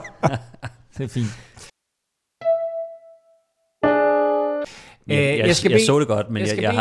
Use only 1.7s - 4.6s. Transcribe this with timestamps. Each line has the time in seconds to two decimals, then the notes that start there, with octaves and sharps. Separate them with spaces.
2.41 E5
3.83 D4 G#4 C5 D#5